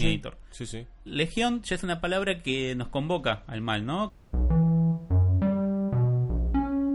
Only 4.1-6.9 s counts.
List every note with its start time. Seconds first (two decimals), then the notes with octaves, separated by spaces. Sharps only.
4.33 B1
4.50 E3
5.10 F#2
5.42 G3
5.92 B2
6.29 A#1
6.54 C#4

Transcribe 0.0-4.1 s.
Terminator. Sí, sí. Legión ya es una palabra que nos convoca al mal, ¿no?